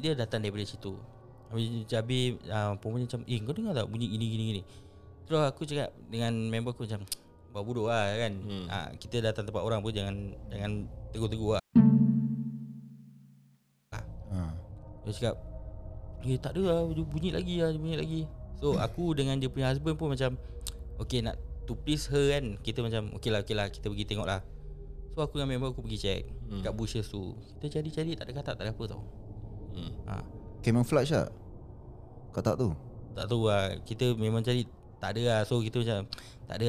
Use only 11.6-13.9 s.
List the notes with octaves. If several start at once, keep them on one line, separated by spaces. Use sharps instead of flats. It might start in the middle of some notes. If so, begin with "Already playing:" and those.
C#3 G3 A3 A#3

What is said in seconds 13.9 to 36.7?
lah Ha. Dia cakap Eh tak ada lah Dia bunyi lagi lah Dia bunyi lagi So aku dengan dia punya husband pun macam Okay nak To please her kan Kita macam Okay lah okay lah Kita pergi tengok lah So aku dengan member aku pergi check hmm. Kat bushes tu Kita cari-cari Tak ada katak Tak ada apa tau Hmm. ha. Camouflage lah. Katak tu. Tak tahu lah Kita memang cari Tak ada lah So kita macam Tak ada